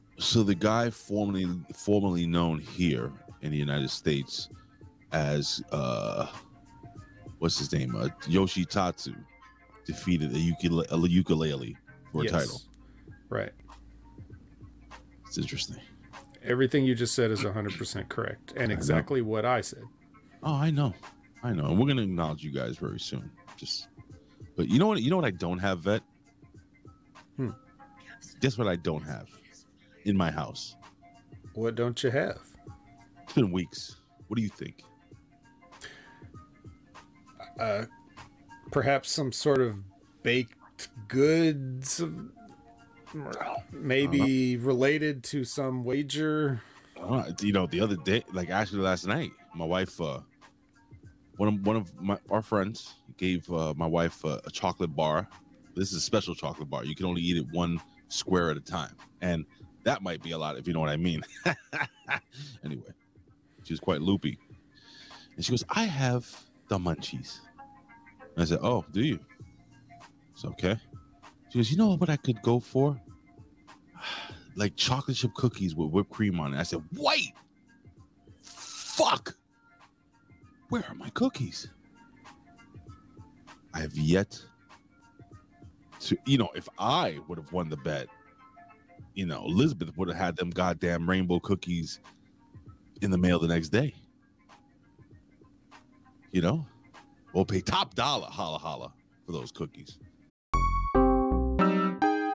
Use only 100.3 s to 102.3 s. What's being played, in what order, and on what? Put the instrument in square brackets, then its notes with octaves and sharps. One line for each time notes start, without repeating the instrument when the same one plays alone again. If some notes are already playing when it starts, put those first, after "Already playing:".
[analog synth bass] F1 [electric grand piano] C#6
[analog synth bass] G1 [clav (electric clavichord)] C4 G4
[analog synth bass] B1
[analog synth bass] F#3 [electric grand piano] G3 D#4 E6
[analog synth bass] D#4 [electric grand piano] G#4 G5